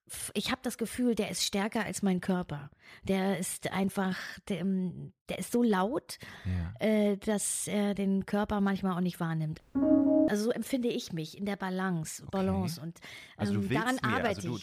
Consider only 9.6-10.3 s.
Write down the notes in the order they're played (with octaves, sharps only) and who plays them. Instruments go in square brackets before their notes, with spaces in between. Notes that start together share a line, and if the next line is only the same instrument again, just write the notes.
[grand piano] C#4
D#4
C#4
D#4